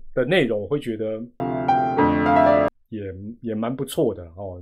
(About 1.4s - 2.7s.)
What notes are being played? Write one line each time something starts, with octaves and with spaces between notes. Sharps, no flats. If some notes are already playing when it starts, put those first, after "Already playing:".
Already playing: D2 C3 F3 A3 E5 F5
G5
F2 D3 A3
F5
E5
D5